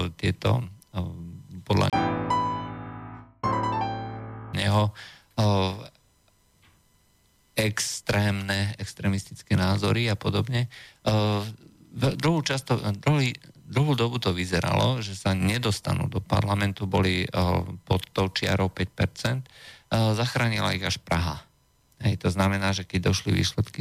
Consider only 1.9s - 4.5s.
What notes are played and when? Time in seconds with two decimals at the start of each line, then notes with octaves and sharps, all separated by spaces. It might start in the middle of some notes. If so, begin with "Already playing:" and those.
1.93 A1 G2 E3 B3 G5
2.30 B5
3.43 A1 A2 F#3 C4 C6
3.53 B5
3.63 B5
3.72 A5
3.81 G5